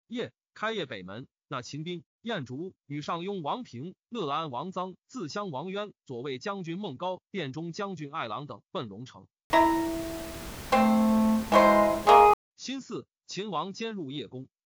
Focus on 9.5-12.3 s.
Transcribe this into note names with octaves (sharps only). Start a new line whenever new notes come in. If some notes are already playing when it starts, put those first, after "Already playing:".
E4 A#5
A3 C4 C5
E3 F#3 G#3 C5
G#3 A#3 G#4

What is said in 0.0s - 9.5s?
夜，开业北门，那秦兵。燕竹与上庸王平、乐安王臧、自襄王渊、左卫将军孟高、殿中将军爱郎等奔龙城。